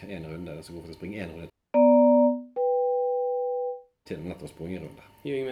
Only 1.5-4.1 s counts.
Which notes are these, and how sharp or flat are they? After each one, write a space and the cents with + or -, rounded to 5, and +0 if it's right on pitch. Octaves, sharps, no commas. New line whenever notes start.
B3 +0 D5 +0 A#5 +0
B4 +0 G5 +20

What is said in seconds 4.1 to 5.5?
til, nettopp sprunge en runde. Det gir ingen